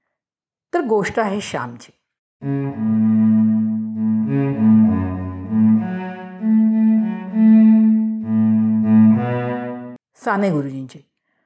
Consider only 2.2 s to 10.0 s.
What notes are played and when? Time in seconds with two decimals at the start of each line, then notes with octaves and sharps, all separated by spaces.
2.42 C#3
2.73 A2
3.95 A2
4.25 C#3
4.56 A2
4.87 F#2
5.17 F#2
5.47 A2
5.78 F#3
6.39 A3
6.70 A3
7.00 F#3
7.31 A3
8.22 A2
8.83 A2
9.13 B2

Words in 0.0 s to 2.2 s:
तर गोष्ट आहे श्यामची